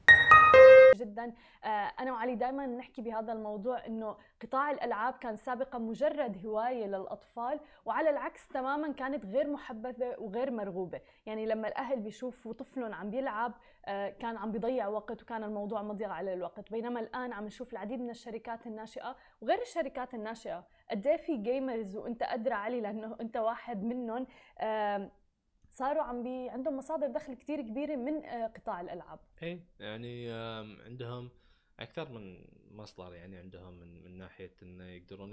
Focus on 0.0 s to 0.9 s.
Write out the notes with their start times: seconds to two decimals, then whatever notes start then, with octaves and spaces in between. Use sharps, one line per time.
0.08 A#6
0.31 D#6
0.54 C5